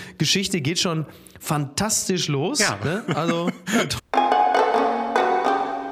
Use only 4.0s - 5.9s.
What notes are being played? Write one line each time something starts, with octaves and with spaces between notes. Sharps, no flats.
C4 F4 G#5
F#5
A4 B4 F#5
A#3 B3 C#4
G3 F#4 B4
C#3 F#4 G4